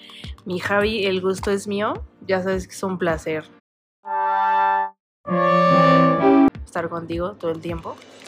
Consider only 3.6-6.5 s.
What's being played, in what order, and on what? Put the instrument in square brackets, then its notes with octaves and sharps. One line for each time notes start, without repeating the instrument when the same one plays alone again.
[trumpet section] G3 A5
[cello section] F3 [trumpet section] C#5 D5
[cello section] E3 C4
C#4 E4 G4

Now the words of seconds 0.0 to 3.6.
Mi Javi, el gusto es mío. Ya sabes que es un placer